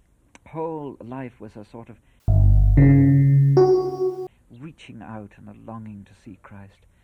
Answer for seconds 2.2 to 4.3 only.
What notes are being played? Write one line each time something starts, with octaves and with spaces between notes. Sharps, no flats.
G1
C#3
F#4